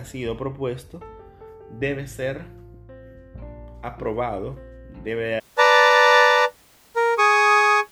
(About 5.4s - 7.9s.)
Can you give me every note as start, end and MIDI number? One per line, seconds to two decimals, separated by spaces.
5.58 6.45 71
5.58 6.45 74
5.58 6.45 81
5.58 6.45 82
6.96 7.14 70
7.18 7.80 68
7.18 7.80 85
7.18 7.80 87